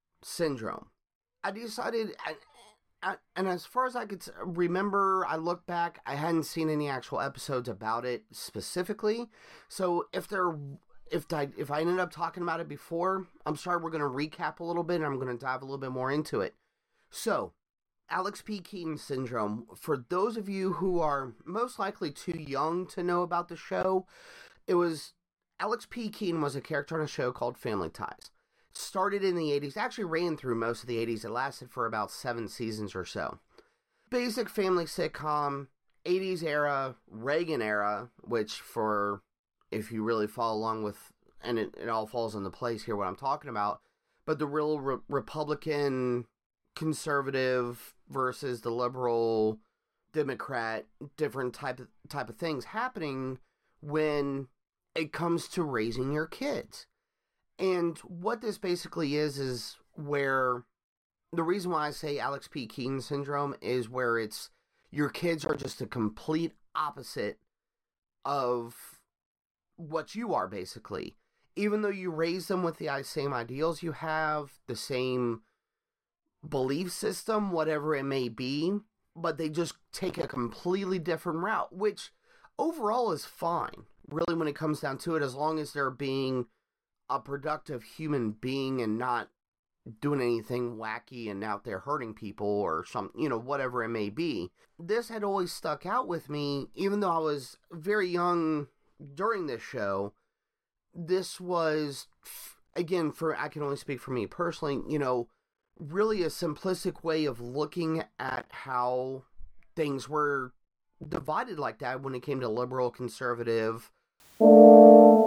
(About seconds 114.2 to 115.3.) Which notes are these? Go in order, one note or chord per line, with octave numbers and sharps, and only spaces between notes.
A3 A#3 D4 A4